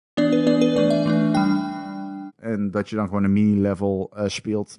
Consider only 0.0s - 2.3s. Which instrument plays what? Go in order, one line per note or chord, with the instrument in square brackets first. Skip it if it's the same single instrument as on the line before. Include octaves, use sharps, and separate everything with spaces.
[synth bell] E3 B3 D4 D5
B4
E3 B3 D4 D5
B4
E3 A3 D4 D5
E5
E3 A3 D4
G3 D4 G5